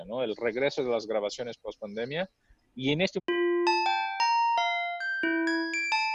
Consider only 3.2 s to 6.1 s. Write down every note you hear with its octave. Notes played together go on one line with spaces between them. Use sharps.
F4
A5
G5
A#5
F5
G6
E4
G#6
D7
A5